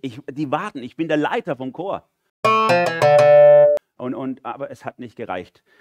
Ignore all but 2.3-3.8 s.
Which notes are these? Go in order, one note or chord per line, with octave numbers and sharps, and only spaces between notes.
A3
F3
E3
D3
D3